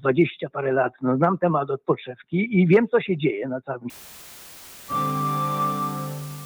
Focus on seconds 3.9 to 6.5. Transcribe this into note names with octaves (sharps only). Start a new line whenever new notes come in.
D3 G3 C4 D6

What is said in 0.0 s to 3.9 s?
20 parę lat, no znam temat od podszewki i wiem, co się dzieje na całym